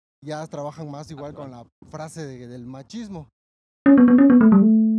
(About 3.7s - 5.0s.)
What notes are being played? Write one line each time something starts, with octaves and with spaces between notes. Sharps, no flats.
C#4
B3
B3
C#4
B3
A3
G3
A3